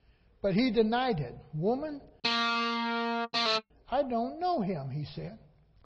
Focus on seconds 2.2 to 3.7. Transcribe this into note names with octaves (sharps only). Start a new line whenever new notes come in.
A#3
A#3
A3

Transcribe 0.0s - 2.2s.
But he denied it. Woman,